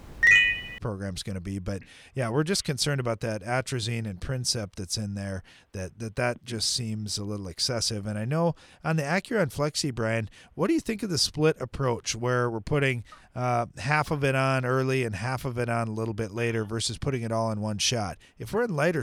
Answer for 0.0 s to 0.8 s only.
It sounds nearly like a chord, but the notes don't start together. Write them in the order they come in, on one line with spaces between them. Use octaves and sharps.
A#6 B6 D#7 F#7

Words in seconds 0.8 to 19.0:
program is going to be. But yeah, we're just concerned about that atrazine and Princep that's in there. That that that just seems a little excessive. And I know on the Acuron Flexi, Brian, what do you think of the split approach where we're putting uh, half of it on early and half of it on a little bit later versus putting it all in one shot? If we're in lighter